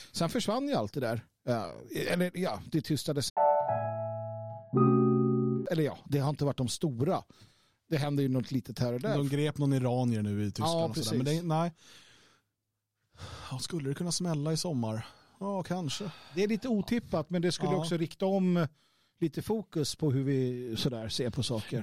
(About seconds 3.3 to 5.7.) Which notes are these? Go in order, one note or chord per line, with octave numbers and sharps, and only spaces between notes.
D5 E5 F#5 A5
A2 E5 G#5
C3 A3 C#4 F#4 G4 D#6